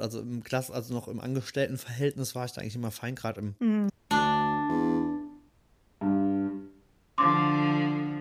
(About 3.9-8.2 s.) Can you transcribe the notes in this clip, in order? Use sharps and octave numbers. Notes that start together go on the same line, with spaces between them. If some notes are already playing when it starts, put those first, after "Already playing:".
D2 D4
E2
G2
D3 F3 C6 D6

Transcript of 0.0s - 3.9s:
Also im Klass, also noch im Angestelltenverhältnis war ich da eigentlich immer fein. Gerade im Mhm.